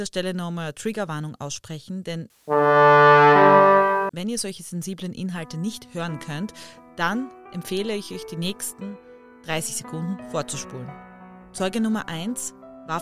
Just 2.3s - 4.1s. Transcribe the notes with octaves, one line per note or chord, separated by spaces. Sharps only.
D3
G3